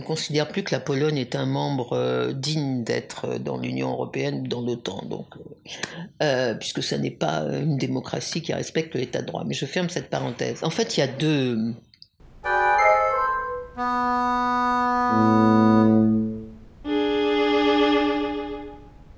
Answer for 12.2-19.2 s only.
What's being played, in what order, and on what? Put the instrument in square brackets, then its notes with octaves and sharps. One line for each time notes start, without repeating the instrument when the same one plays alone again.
[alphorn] F#4 [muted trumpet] G#4 [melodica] B4 D5 G5
[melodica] A4 [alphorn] C5 [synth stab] D#5 C7
[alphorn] B4 [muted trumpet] C5
[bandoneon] B3
[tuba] A2
[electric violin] D4 G#4